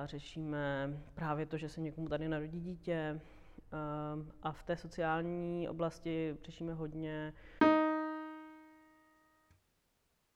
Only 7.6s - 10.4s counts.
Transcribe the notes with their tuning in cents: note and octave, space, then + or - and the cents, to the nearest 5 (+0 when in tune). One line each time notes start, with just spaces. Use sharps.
D#4 +5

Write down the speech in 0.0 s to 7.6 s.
Řešíme právě to, že se někomu tady narodí dítě, a v té sociální oblasti řešíme hodně